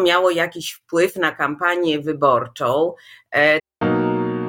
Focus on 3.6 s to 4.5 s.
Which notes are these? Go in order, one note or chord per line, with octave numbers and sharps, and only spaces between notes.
B2 F#3 A#3 D#4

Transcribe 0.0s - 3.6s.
miało jakiś wpływ na kampanię wyborczą? E,